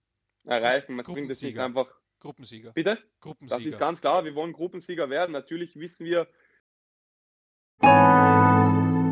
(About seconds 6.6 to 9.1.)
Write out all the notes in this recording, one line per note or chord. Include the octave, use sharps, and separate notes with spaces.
G#2 E3 B3 C4 D#4 A4 C#5 G#5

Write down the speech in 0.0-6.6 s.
erreichen. Man bringt es nicht einfach. Gruppensieger. Bitte? Das Gruppensieger. ist ganz klar, wir wollen Gruppensieger werden. Natürlich wissen wir,